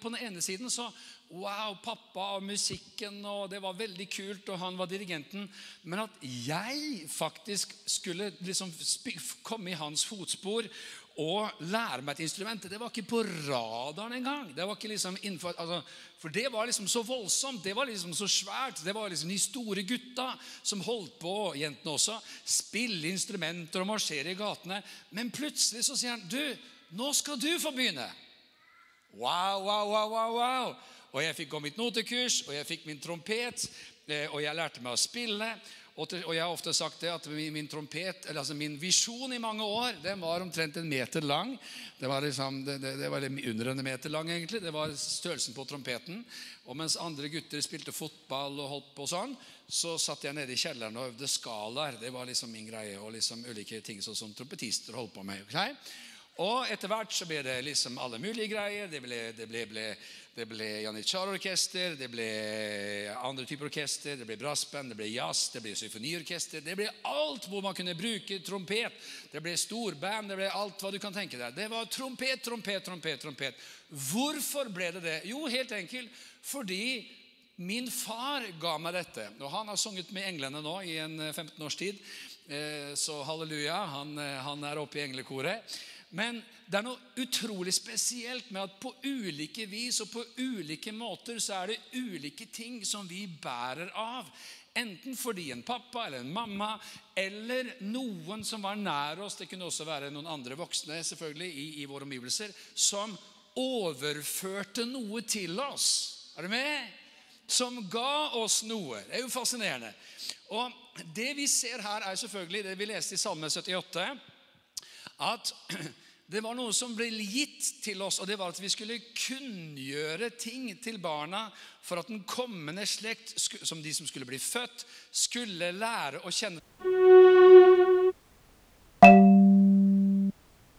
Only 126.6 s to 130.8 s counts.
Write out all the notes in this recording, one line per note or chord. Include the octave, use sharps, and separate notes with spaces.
F#4
G3 F5 E7